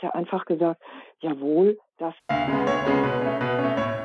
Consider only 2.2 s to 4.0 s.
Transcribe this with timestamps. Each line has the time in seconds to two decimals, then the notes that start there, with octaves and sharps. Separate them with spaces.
2.29 D2 F5
2.48 C#3 G#3 B3
2.67 D2 C#5
2.85 C#3 G#3 B3
3.04 B2 B4
3.22 A3 C#4
3.41 B2 B4
3.59 C#4
3.64 A3
3.77 A2 C#5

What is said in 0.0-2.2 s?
er einfach gesagt, jawohl, das